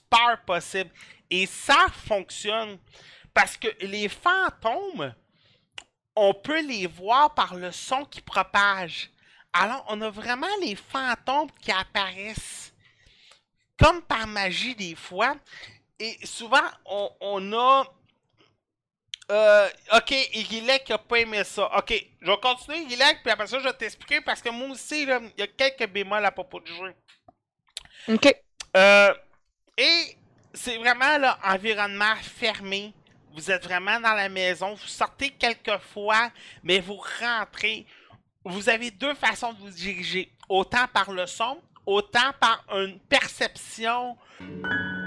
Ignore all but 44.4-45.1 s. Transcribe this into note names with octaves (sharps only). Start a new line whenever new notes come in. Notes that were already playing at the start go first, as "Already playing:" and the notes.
Already playing: F#2
D3 F#3
F#6
F#2 G#6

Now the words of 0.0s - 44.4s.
peur possible. Et ça fonctionne. Parce que les fantômes, on peut les voir par le son qui propage. Alors, on a vraiment les fantômes qui apparaissent. Comme par magie, des fois. Et souvent, on, on a. Euh, ok, Igilek a pas aimé ça. Ok, je vais continuer, Igilek, puis après ça, je vais t'expliquer parce que moi aussi, il y a quelques bémols à propos du jeu. OK. Euh, et c'est vraiment là, environnement fermé. Vous êtes vraiment dans la maison. Vous sortez quelques fois, mais vous rentrez. Vous avez deux façons de vous diriger. Autant par le son, autant par une perception